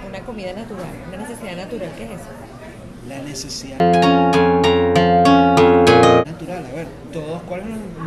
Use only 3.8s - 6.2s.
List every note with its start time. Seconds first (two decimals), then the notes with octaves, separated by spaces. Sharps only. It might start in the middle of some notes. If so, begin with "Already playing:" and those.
Already playing: F2 F3 F5
3.93 G#5
4.02 C#4 A#5
4.33 F2 G#5
4.64 F2 A#5
4.95 F3
5.25 C#4
5.57 F2
5.87 A#2 G#5
6.03 D#5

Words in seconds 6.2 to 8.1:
natural, a ver, todos, ¿cuál es